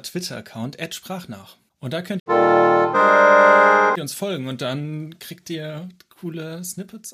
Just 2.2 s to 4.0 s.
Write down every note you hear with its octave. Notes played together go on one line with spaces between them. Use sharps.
A#2 D#3 G3 F4 A4
G3 G#3 D4 G#4 A#4 C5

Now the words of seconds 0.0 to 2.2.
Twitter-Account, Sprachnach. Und da könnt